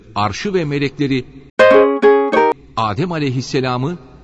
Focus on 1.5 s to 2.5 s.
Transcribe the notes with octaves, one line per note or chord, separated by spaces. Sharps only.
C5 D#5
C#4 G#4
C#4 G#4
D#4 G4 A#4 C#5